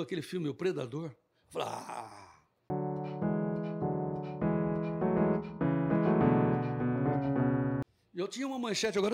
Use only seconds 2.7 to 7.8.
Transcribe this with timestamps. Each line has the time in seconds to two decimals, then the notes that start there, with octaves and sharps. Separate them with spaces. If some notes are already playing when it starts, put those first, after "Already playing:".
Already playing: D3 F#3
3.21 E3 G#3
3.82 D3 F#3
4.41 E3 G#3
5.01 F#3 A3
5.16 E3 G#3
5.61 C#3 E3
5.90 E3 G#3
6.05 F#3 A3
6.21 B2 D3
6.80 B2
6.95 C#3
7.06 D3
7.11 C#3
7.24 C#3
7.36 B2
7.40 C#3